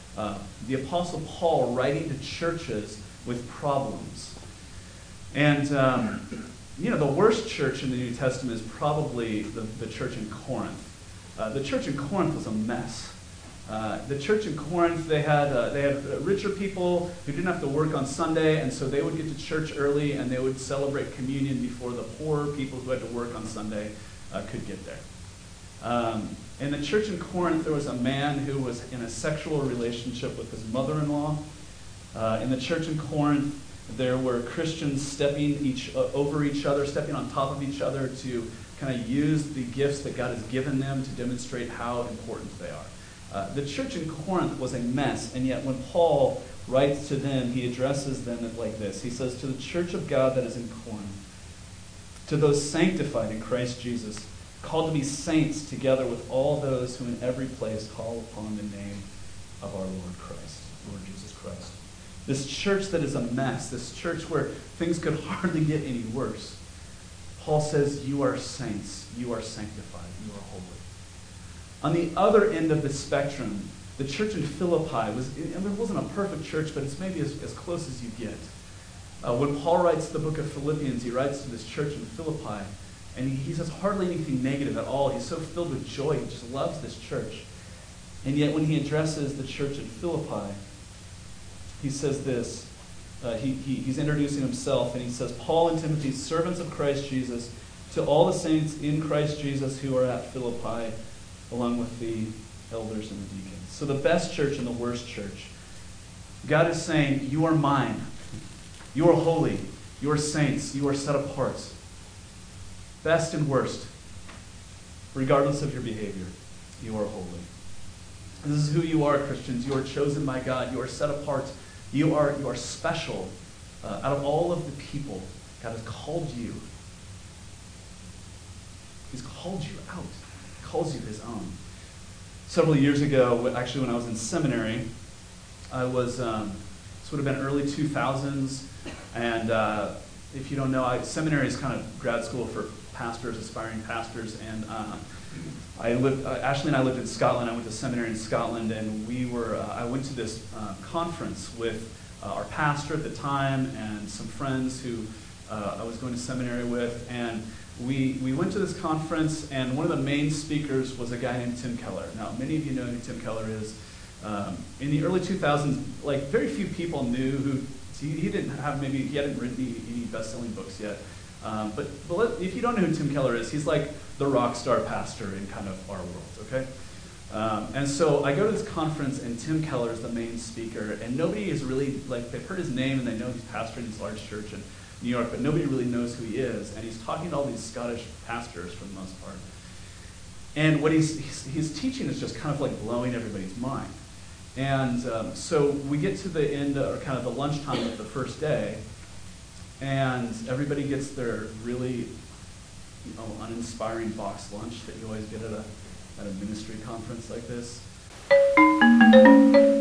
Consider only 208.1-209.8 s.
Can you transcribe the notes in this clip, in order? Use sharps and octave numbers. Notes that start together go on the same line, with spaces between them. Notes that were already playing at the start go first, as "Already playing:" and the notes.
C#5
D#4
A#3
A3
C5
C#4
C#5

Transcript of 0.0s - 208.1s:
uh, the Apostle Paul writing to churches with problems. And, um, you know, the worst church in the New Testament is probably the, the church in Corinth. Uh, the church in Corinth was a mess. Uh, the church in Corinth, they had, uh, they had richer people who didn't have to work on Sunday, and so they would get to church early and they would celebrate communion before the poorer people who had to work on Sunday uh, could get there. Um, in the church in Corinth, there was a man who was in a sexual relationship with his mother in law. Uh, in the church in Corinth, there were Christians stepping each, uh, over each other, stepping on top of each other to kind of use the gifts that God has given them to demonstrate how important they are. Uh, the church in Corinth was a mess, and yet when Paul writes to them, he addresses them like this. He says, To the church of God that is in Corinth, to those sanctified in Christ Jesus, called to be saints together with all those who in every place call upon the name of our Lord Christ, Lord Jesus Christ. This church that is a mess, this church where things could hardly get any worse. Paul says, You are saints, you are sanctified, you are holy. On the other end of the spectrum, the church in Philippi was, it wasn't a perfect church, but it's maybe as, as close as you get. Uh, when Paul writes the book of Philippians, he writes to this church in Philippi, and he, says hardly anything negative at all. He's so filled with joy. He just loves this church. And yet, when he addresses the church in Philippi, he says this. Uh, he, he, he's introducing himself, and he says, Paul and Timothy, servants of Christ Jesus, to all the saints in Christ Jesus who are at Philippi, along with the elders and the deacons. So, the best church and the worst church. God is saying, You are mine. You are holy. You are saints. You are set apart. Best and worst. Regardless of your behavior, you are holy. This is who you are, Christians. You are chosen by God. You are set apart. You are, you are special. Uh, out of all of the people, God has called you. He's called you out. He calls you his own. Several years ago, actually when I was in seminary, I was, um, this would have been early 2000s, and uh, if you don't know, I, seminary is kind of grad school for pastors, aspiring pastors, and uh, I lived, uh, Ashley and I lived in Scotland. I went to seminary in Scotland, and we were. Uh, I went to this uh, conference with uh, our pastor at the time and some friends who uh, I was going to seminary with, and we, we went to this conference, and one of the main speakers was a guy named Tim Keller. Now, many of you know who Tim Keller is. Um, in the early 2000s, like very few people knew who he, he didn't have maybe he hadn't written any, any best-selling books yet. Um, but, but if you don't know who Tim Keller is, he's like the rock star pastor in kind of our world. Okay. Um, and so I go to this conference, and Tim Keller is the main speaker, and nobody is really like they've heard his name and they know he's pastoring this large church in New York, but nobody really knows who he is. And he's talking to all these Scottish pastors for the most part. And what he's, he's, he's teaching is just kind of like blowing everybody's mind. And um, so we get to the end, or kind of the lunchtime of the first day, and everybody gets their really you know, uninspiring box lunch that you always get at a, at a ministry conference like this.